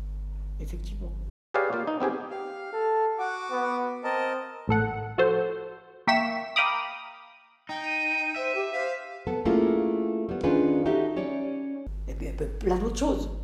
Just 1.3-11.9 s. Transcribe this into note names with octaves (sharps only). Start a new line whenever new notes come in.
G4 G#4 B4 C#5 D5 F5
A#3 F4
D#4
B3 C4 G4 G#4
G4 F5
A4
F#4 F#5 D6
B3
C4 A#4 D#5 A5
A1 A2 A4 F#5
F3 F#4 A4 C5
A#3 E5 G5 C#6 B6 E7
F5 G5 A#5 B5 D6 D#6
D#4 G5
D#7
C5 E5
G4
C5 F5 B6
B3 A4
A3 A#3 C#4 E4 F4 G#4
G3 B3
D#3 C#4 D4 F4 G#4 B4
D#4 F#4 G4 A4 E5
C#4 C#5 D5